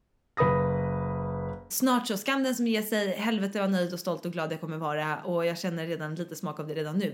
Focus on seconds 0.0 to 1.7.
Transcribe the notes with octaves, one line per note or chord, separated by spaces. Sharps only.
F#1 B4 B5 D#6 A#6